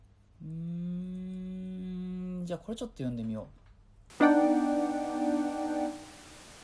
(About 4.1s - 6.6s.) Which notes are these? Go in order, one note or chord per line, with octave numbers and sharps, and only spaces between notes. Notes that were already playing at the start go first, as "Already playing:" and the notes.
B3 D4 D#4 D5 F#5 G5